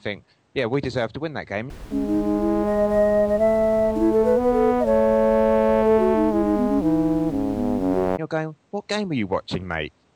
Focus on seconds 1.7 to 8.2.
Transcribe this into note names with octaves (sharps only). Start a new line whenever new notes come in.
G#3 C#4
D#4
D#4
E4
D#5
D#5
D#5
A3 E5
D#4
E4
A4
B4
B3
B4
A4
D#5
A3 C#5
A4
F#4
D#4
G#3 E4
D#4
B3
C#4
E3 D#4
G#2 C#4
B3
F#2 C#4
F#4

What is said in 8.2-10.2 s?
You're going, what game were you watching, mate?